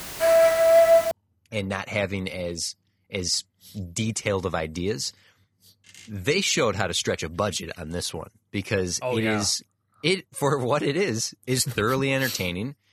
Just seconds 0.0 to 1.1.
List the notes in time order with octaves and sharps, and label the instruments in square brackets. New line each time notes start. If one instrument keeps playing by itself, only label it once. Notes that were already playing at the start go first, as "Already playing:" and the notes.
[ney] E5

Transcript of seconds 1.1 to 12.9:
and not having as as detailed of ideas, they showed how to stretch a budget on this one because Oh, it is yeah. it for what it is is thoroughly entertaining.